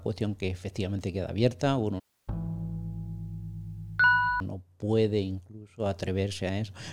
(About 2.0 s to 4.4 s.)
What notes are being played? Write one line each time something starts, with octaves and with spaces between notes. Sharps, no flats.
G#1 E3
B5 F#6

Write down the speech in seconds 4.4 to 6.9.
no puede incluso atreverse a eso,